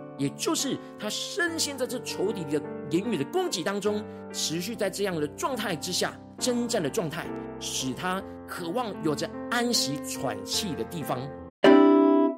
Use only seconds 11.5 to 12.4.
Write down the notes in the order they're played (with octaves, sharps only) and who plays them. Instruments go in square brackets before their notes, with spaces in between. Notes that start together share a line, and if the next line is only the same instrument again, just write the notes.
[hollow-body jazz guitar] C4 D4 E4 G4 D5